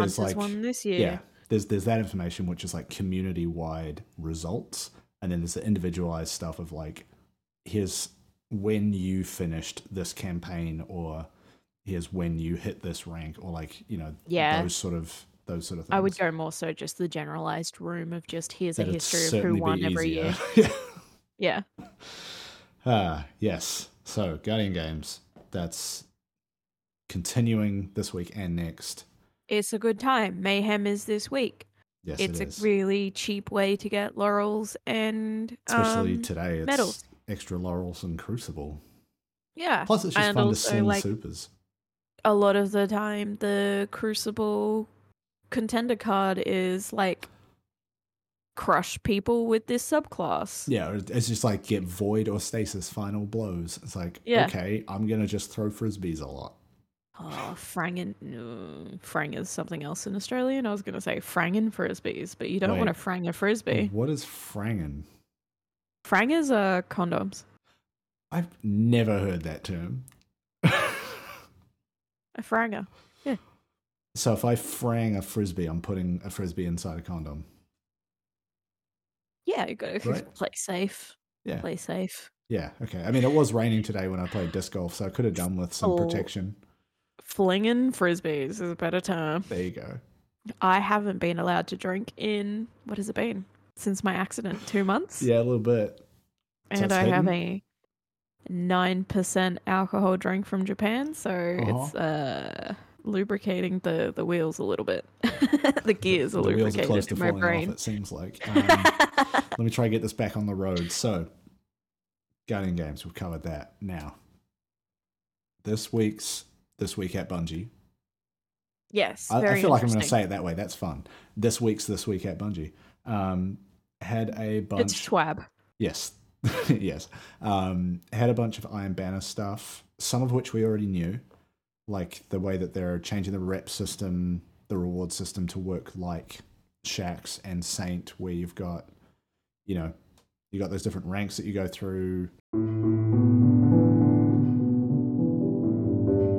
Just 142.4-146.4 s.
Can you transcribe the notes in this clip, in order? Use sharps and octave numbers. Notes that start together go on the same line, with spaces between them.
A2
A2
B2
D3
D3
E3
D3
B2
B2
B2
D3
E3
G3
A2
G2
G2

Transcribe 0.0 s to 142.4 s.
There's, Hunters like- won this yeah. There's there's that information which is like community wide results, and then there's the individualized stuff of like, here's when you finished this campaign, or here's when you hit this rank, or like you know, Yeah. those sort of those sort of things. I would go more so just the generalized room of just here's a That'd history of who won every year. yeah. Yeah. Ah, yes. So, Guardian Games. That's continuing this week and next. It's a good time. Mayhem is this week. Yes, it's it a really cheap way to get laurels and Especially um, today, it's medals. extra laurels and crucible. yeah. Plus, it's just and fun to also, sing like, supers. a lot of the time the crucible contender card is like crush people with this subclass Yeah, it's just like get void or stasis final blows. It's like, Yeah. okay, I'm gonna just throw frisbees a lot. oh frangen no mm, frang is something else in australian i was going to say frangen frisbees but you don't want to frang a frisbee What is frangin? frangers are uh, condoms I've never heard that term. a franger Yeah. so if I frang a frisbee, I'm putting a frisbee inside a condom. Yeah you got to Right. play safe Yeah. play safe Yeah, okay. I mean, it was raining today when I played disc golf, so I could have done with some Oh. protection. flinging frisbees is a better term There you go. i haven't been allowed to drink in what has it been since my accident two months Yeah, a little bit. So and I have a nine percent alcohol drink from Japan, so Uh-huh. it's uh lubricating the the wheels a little bit. the gears are the wheels are close to falling brain. off, it seems like. Um, let me try to get this back on the road. So, Guardian Games, we've covered that. Now, this week's this week at Bungie. yes, I, I feel like I'm going to say it that way. That's fun. This week's this week at Bungie um, had a bunch. it's twab. Yes. yes. Um, had a bunch of Iron Banner stuff, some of which we already knew, like the way that they're changing the rep system, the reward system to work like Shax and Saint, where you've got, you know, you got those different ranks that you go through.